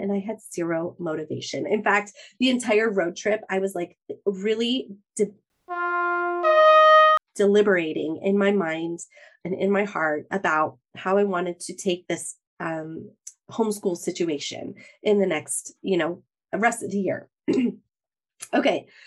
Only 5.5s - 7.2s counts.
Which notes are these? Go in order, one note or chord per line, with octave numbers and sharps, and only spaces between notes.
F4
D#5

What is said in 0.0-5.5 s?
And I had zero motivation. In fact, the entire road trip, I was like really de-